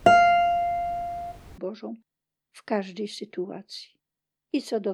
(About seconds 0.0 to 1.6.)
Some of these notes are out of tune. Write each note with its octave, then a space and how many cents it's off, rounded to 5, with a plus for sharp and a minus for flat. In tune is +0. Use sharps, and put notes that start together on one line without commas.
F5 -5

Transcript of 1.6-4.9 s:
Bożą w każdej sytuacji. I co do